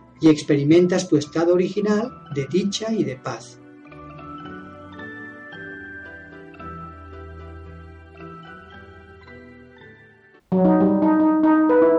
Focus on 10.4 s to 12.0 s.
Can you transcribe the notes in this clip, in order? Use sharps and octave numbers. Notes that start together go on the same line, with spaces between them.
F#3
D#4
G3
D#4
D#4
D#4
B4
E4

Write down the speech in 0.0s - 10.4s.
y experimentas tu estado original de dicha y de paz.